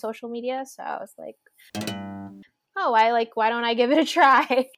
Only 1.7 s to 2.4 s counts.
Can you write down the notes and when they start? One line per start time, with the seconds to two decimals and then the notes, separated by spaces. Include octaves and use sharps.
1.75 G#2
1.81 F2
1.87 G2